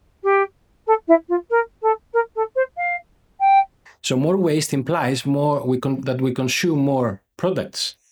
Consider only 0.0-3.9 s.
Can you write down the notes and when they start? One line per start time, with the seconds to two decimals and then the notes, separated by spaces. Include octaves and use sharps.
0.23 G4
0.87 A4
1.07 E4
1.29 F4
1.50 A#4
1.82 A4
2.13 A#4
2.35 A4
2.55 C5
2.77 F5
3.40 G5